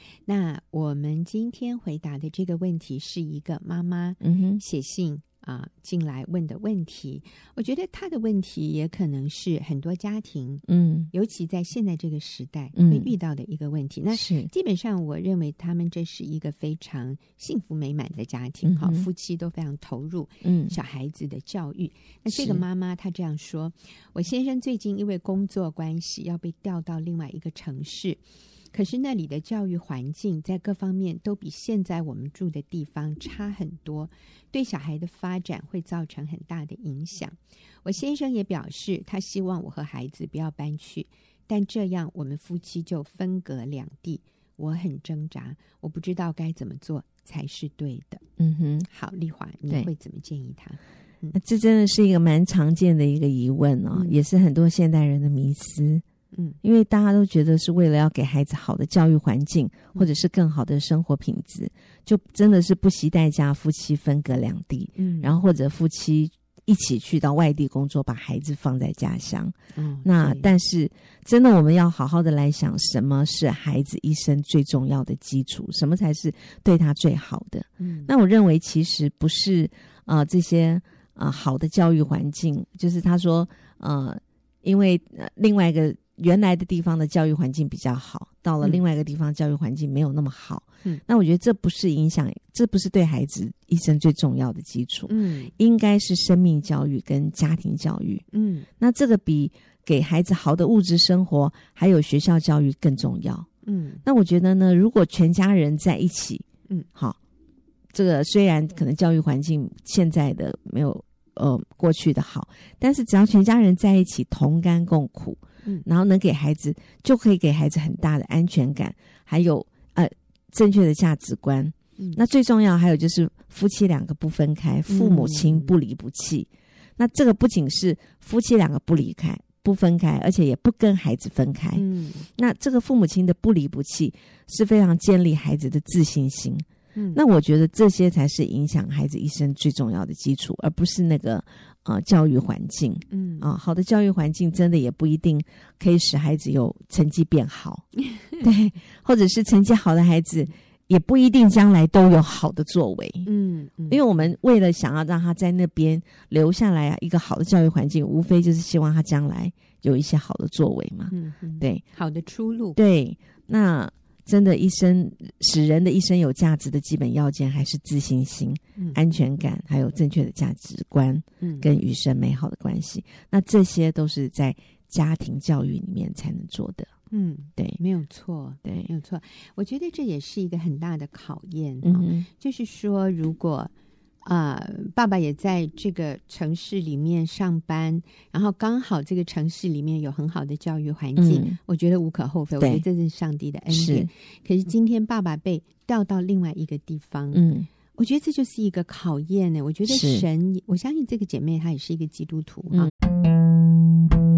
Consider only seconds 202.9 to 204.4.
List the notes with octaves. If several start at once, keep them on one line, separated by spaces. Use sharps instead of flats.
F3
E3
E3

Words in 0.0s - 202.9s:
那我们今天回答的这个问题是一个妈妈嗯哼写信。啊，进来问的问题，我觉得他的问题也可能是很多家庭，嗯，尤其在现在这个时代会遇到的一个问题。嗯、那是基本上，我认为他们这是一个非常幸福美满的家庭，哈、嗯，夫妻都非常投入，嗯，小孩子的教育。那这个妈妈她这样说：“我先生最近因为工作关系要被调到另外一个城市。”可是那里的教育环境在各方面都比现在我们住的地方差很多，对小孩的发展会造成很大的影响。我先生也表示，他希望我和孩子不要搬去，但这样我们夫妻就分隔两地。我很挣扎，我不知道该怎么做才是对的。嗯哼，好，丽华，你会怎么建议他？嗯，这真的是一个蛮常见的一个疑问哦，嗯，也是很多现代人的迷思。嗯，因为大家都觉得是为了要给孩子好的教育环境，或者是更好的生活品质，就真的是不惜代价，夫妻分隔两地，嗯，然后或者夫妻一起去到外地工作，把孩子放在家乡。嗯，那但是真的我们要好好的来想，什么是孩子一生最重要的基础？什么才是对他最好的？嗯，那我认为其实不是啊、呃，这些啊、呃、好的教育环境，就是他说呃，因为、呃、另外一个。原来的地方的教育环境比较好，到了另外一个地方，教育环境没有那么好。嗯，那我觉得这不是影响，这不是对孩子一生最重要的基础。嗯，应该是生命教育跟家庭教育。嗯，那这个比给孩子好的物质生活还有学校教育更重要。嗯，那我觉得呢，如果全家人在一起，嗯，好，这个虽然可能教育环境现在的没有呃过去的好，但是只要全家人在一起同甘共苦。嗯，然后能给孩子，就可以给孩子很大的安全感，还有呃正确的价值观。嗯，那最重要还有就是夫妻两个不分开，父母亲不离不弃。嗯，那这个不仅是夫妻两个不离开、不分开，而且也不跟孩子分开。嗯，那这个父母亲的不离不弃是非常建立孩子的自信心。嗯，那我觉得这些才是影响孩子一生最重要的基础，而不是那个。啊，教育环境，嗯。啊，好的教育环境真的也不一定可以使孩子有成绩变好，对，或者是成绩好的孩子也不一定将来都有好的作为，嗯，嗯，因为我们为了想要让他在那边留下来啊，一个好的教育环境，无非就是希望他将来有一些好的作为嘛，嗯，嗯，对，好的出路，对，那。真的，一生使人的一生有价值的基本要件，还是自信心、嗯、安全感，还有正确的价值观，嗯，跟与生美好的关系。那这些都是在家庭教育里面才能做的。嗯，对，没有错，对，没有错。我觉得这也是一个很大的考验。嗯，就是说，如果啊、呃，爸爸也在这个城市里面上班，然后刚好这个城市里面有很好的教育环境，嗯、我觉得无可厚非。我觉得这是上帝的恩典。是可是今天爸爸被调到另外一个地方，嗯，我觉得这就是一个考验呢。我觉得神，我相信这个姐妹她也是一个基督徒啊。